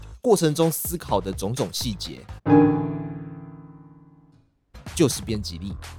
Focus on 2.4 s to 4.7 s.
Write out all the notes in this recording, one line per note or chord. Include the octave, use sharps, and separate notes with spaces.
A1 D2 D3 D#3 G#5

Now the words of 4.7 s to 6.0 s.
就是编辑力。